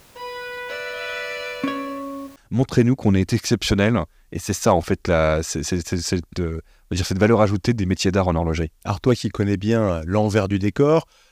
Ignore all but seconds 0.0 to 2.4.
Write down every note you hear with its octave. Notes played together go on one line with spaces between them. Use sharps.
B4 B5
D5 E5
C#4 C#5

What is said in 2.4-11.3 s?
Montrez-nous qu'on est exceptionnel. Et c'est ça, en fait, la, cette valeur ajoutée des métiers d'art en horlogerie. Alors, toi qui connais bien l'envers du décor,